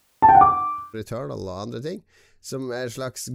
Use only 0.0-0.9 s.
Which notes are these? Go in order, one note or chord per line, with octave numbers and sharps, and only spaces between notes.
A5
G5
F#5
D6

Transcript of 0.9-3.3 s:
Returnal og andre ting, som er en slags